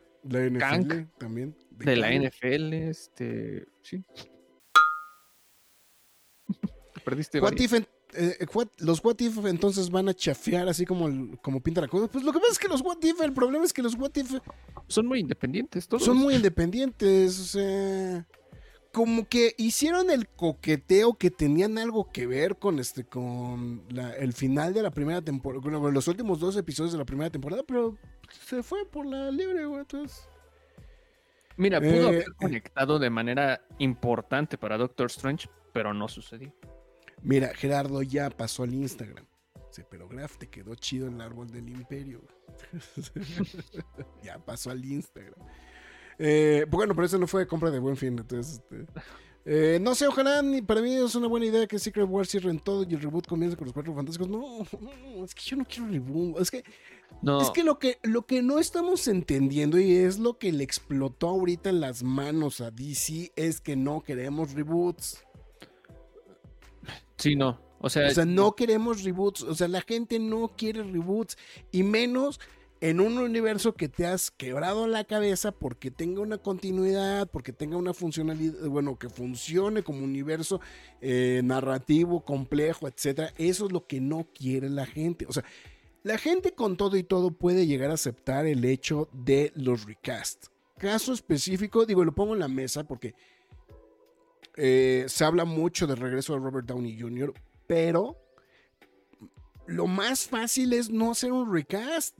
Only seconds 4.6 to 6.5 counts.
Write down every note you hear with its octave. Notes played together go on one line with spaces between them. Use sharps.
D#6 F6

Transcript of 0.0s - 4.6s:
La NFL Kank. también. de la. NFL, este, sí.